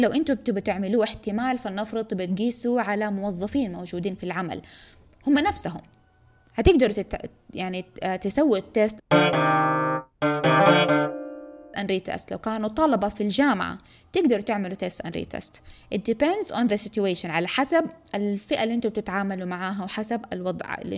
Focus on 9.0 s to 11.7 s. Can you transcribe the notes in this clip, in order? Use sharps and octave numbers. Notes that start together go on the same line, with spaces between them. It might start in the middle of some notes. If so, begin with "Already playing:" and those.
D3 F3
C3 D#3
D3
C3 D#3
G3
D3 F3
D3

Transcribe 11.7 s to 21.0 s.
and retest لو كانوا طلبة في الجامعة تقدروا تعملوا test and retest it depends on the situation. على حسب الفئة اللي أنتم بتتعاملوا معاها وحسب الوضع اللي